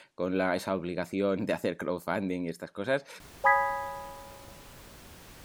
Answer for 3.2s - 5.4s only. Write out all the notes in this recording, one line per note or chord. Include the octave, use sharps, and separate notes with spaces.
C#5 G#5 B5 D#6 G#6 B6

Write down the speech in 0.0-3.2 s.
con la, esa obligación de hacer crowdfunding y estas cosas.